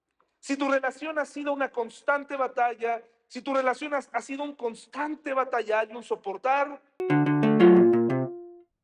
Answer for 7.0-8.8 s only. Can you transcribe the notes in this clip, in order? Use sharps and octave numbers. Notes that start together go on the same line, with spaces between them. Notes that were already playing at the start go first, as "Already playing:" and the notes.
Already playing: F#4
D3
D3
A3
F#3 F4
A#2
A#2
C3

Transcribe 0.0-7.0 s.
Si tu relación ha sido una constante batalla, si tu relación ha, sido un constante batallar y un soportar,